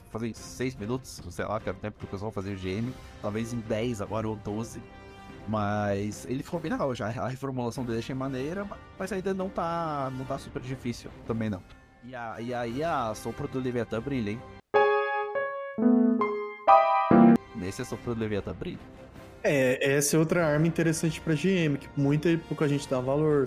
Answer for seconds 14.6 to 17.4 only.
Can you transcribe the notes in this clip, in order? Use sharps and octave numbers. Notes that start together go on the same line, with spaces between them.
G#4 C#5 G#5
C#5
A3 B3
G#4 C6
D#5 E5 G5 B5 D6 D#6
E3 G3 A#3 C4 F4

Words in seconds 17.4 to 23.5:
Nesse a sopro do Leviatã brilha. É, essa é outra arma interessante pra GM, que muita e pouca gente dá valor,